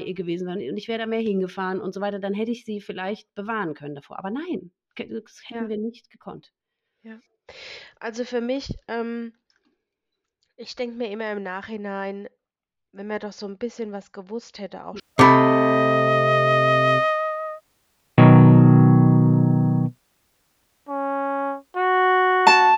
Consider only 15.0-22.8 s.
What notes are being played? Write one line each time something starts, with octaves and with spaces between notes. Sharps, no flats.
C3 A3 D#5 B5 D6
B2 D#3 F#3
C#4
F#4
A5